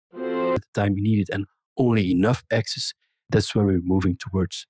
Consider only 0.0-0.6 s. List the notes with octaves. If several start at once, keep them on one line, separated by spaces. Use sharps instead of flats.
F3 C4 F#4 A4 C5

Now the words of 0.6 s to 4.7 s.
at the time you need it and only enough access. That's where we're moving towards.